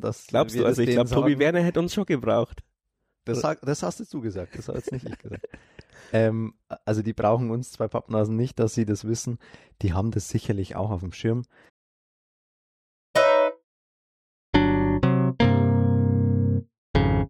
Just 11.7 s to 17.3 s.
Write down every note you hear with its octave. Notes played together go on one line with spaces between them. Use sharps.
D#4 B4 C#5 E5
G1 F#3 D4
C3 F#3
G2 C3 A#3
G#1 F2 C#3